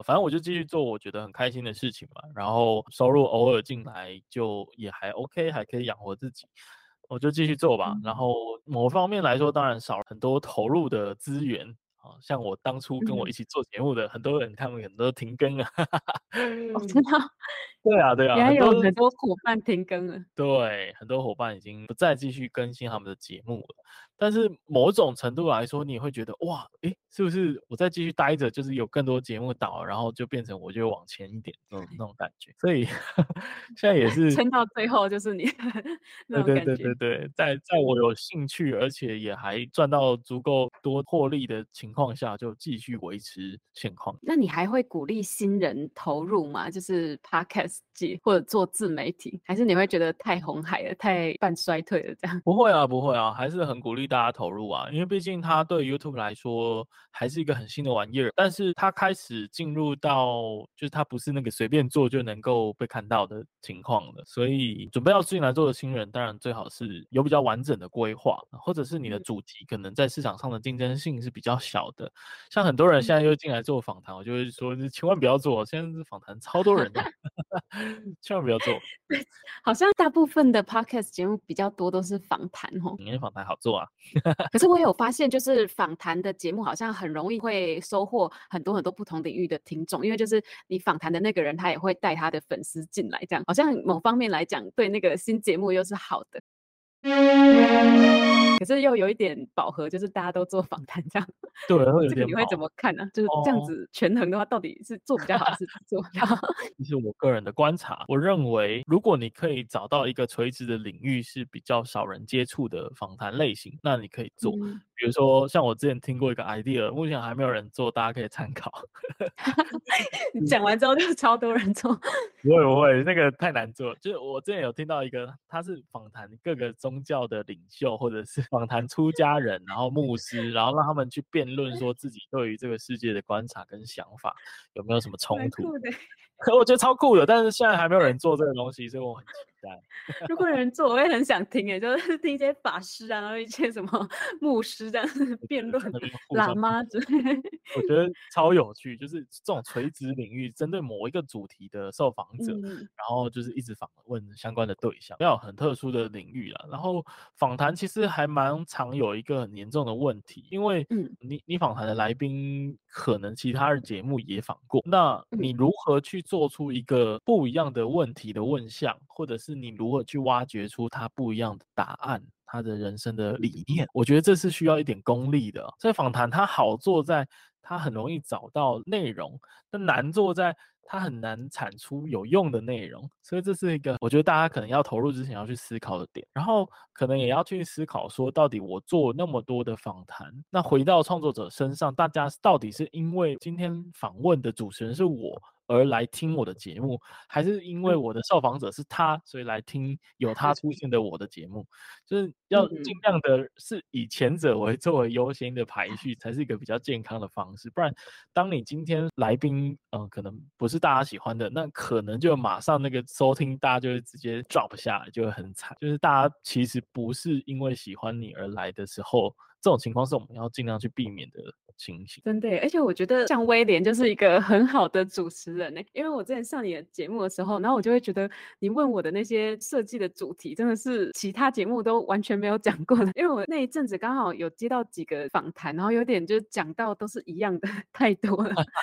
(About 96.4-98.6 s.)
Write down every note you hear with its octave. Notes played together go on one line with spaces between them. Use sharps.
C#4
A#3
D#5
C#6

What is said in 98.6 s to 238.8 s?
可是又有一点饱和，就是大家都做访谈这样。对，会有点。这个你会怎么看呢？就是这样子权衡的话，到底是做比较好，还是做比较好？这是我个人的观察。我认为，如果你可以。找到一个垂直的领域是比较少人接触的访谈类型，那你可以做。嗯比如说，像我之前听过一个 idea，目前还没有人做，大家可以参考。你讲完之后就超多人做，不会不会，那个太难做。就是我之前有听到一个，他是访谈各个宗教的领袖，或者是访谈出家人，然后牧师，然后让他们去辩论，说自己对于这个世界的观察跟想法有没有什么冲突。可我觉得超酷的，但是现在还没有人做这个东西，所以我很期待。如果有人做，我也很想听诶，就是听一些法师啊，然后一些什么牧师。这样子辩论，喇嘛之类，我觉得超有趣。就是这种垂直领域，针对某一个主题的受访者，嗯，然后就是一直访问相关的对象，要有很特殊的领域啦。然后访谈其实还蛮常有一个很严重的问题，因为你你访谈的来宾可能其他的节目也访过，那你如何去做出一个不一样的问题的问项，或者是你如何去挖掘出他不一样的答案？他的人生的理念，我觉得这是需要一点功力的。所以访谈它好做在它很容易找到内容，但难做在它很难产出有用的内容，所以这是一个我觉得大家可能要投入之前要去思考的点，然后可能也要去思考说，到底我做那么多的访谈，那回到创作者身上，大家到底是因为今天访问的主持人是我，而来听我的节目，还是因为我的受访者是他，所以来听有他 出现的我的节目，就是要尽量的是以前者为作为优先的排序，才是一个比较健康的方式。不然，当你今天来宾，嗯、呃，可能不是大家喜欢的，那可能就马上那个收听，大家就会直接 drop 下来，就会很惨。就是大家其实不是因为喜欢你而来的时候，这种情况是我们要尽量去避免的。情形真的，而且我觉得像威廉就是一个很好的主持人呢。因为我之前上你的节目的时候，然后我就会觉得你问我的那些设计的主题，真的是其他节目都完全没有讲过的。因为我那一阵子刚好有接到几个访谈，然后有点就是讲到都是一样的 太多了，